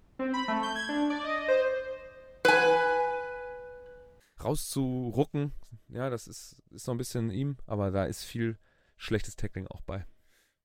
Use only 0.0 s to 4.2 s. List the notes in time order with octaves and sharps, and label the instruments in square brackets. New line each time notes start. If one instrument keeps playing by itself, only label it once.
[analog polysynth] C4
B5
A3
G6
G#6
D4
D5
D#5
C5
[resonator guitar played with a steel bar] B4 G#5